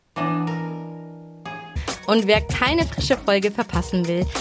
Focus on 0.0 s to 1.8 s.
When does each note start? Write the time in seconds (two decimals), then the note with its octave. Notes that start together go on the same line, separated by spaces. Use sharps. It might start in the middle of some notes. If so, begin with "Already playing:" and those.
0.16 E3 B3 D4 D#5
0.47 A#4
1.45 G#4